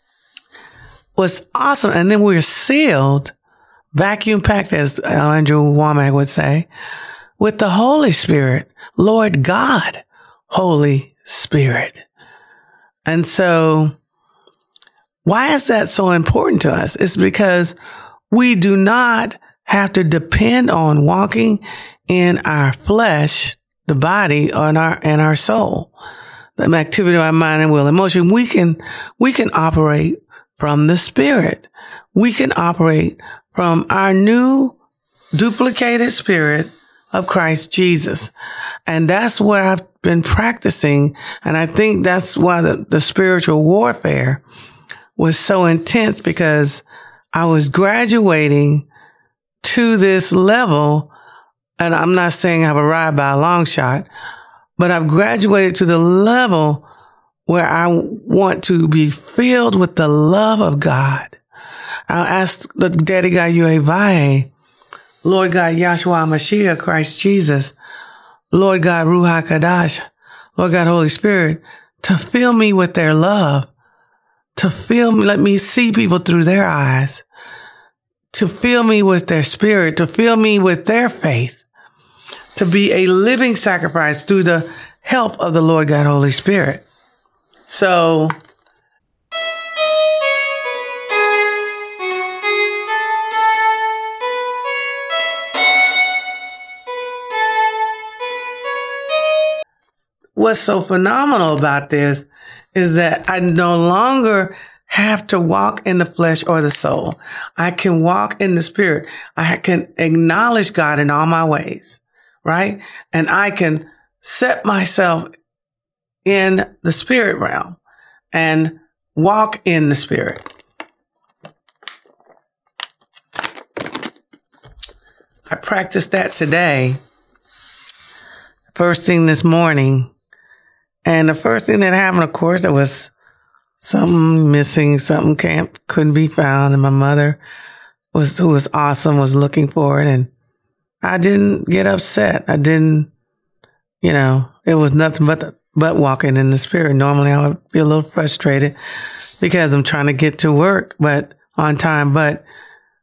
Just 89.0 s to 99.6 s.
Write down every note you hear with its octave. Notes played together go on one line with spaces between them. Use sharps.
E5
D#5
C#5
B4
G#4
F#4
G#4
A4
A4
B4
C#5
E5
F#5
B4
A4
B4
C#5
D#5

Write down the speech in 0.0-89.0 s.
what's awesome, and then we're sealed, vacuum packed, as Andrew Wommack would say, with the Holy Spirit, Lord God. Holy Spirit. And so why is that so important to us? It's because we do not have to depend on walking in our flesh, the body, and our, and our soul. The activity of our mind and will, and emotion. We can, we can operate from the spirit. We can operate from our new duplicated spirit of Christ Jesus. And that's where I've been practicing. And I think that's why the, the spiritual warfare was so intense because I was graduating to this level. And I'm not saying I've arrived by a long shot, but I've graduated to the level where I want to be filled with the love of God. I'll ask the Daddy God Yahweh, Lord God Yahshua Mashiach, Christ Jesus, Lord God, Ruach Kadash, Lord God, Holy Spirit, to fill me with their love, to fill me, let me see people through their eyes, to fill me with their spirit, to fill me with their faith, to be a living sacrifice through the help of the Lord God Holy Spirit. So